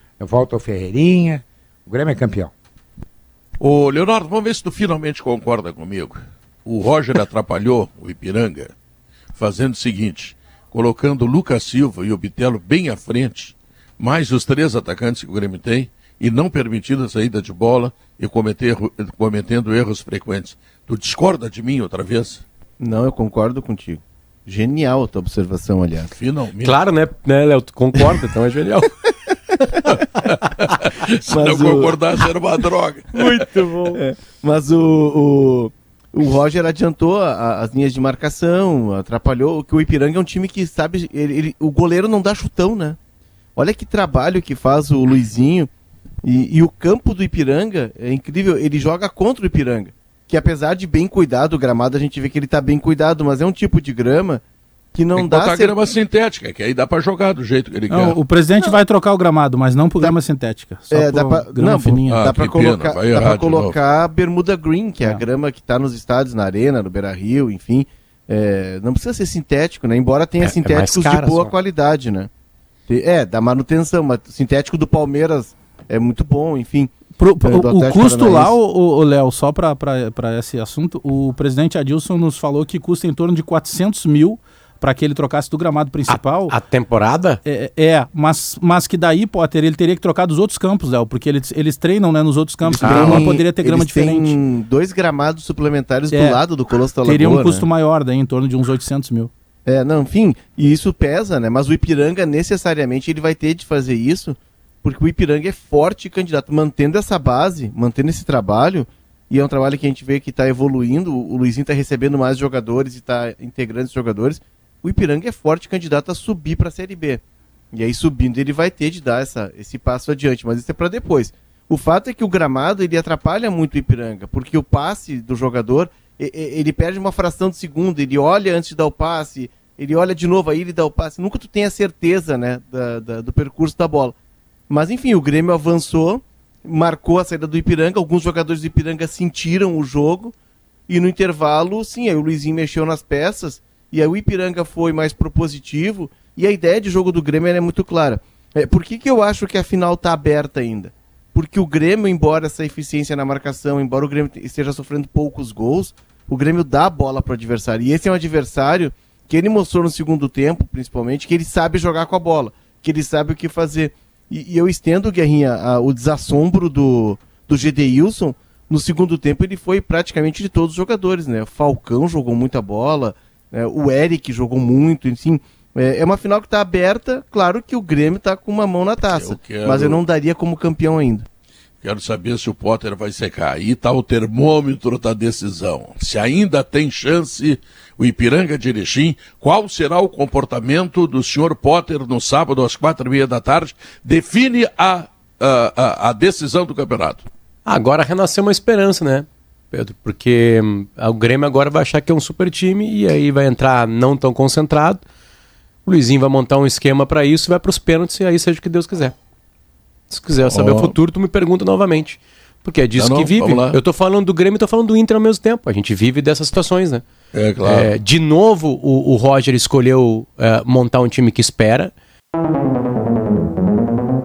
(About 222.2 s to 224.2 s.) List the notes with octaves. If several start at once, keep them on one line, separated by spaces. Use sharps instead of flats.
E3
D#3
C#3
C3
B2
B2
A2
A#2
A2
G#2
E2
F#2
G#2
A#2
A#2
B2
C3